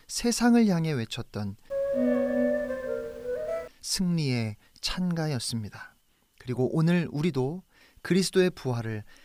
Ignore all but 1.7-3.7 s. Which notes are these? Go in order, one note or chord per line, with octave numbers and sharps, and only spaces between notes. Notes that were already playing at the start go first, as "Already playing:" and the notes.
Already playing: C#5
B3 D#5
D5
C#5
D5
C5
A#4
B4
D#5
E5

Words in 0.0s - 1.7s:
세상을 향해 외쳤던